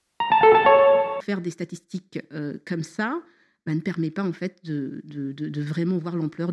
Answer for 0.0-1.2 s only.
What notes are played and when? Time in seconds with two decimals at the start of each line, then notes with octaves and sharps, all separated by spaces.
0.20 A#5
0.32 A5
0.43 A4
0.55 A5
0.66 C#5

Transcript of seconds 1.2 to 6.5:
faire des statistiques euh, comme ça bah, ne permet pas en fait de, vraiment voir l'ampleur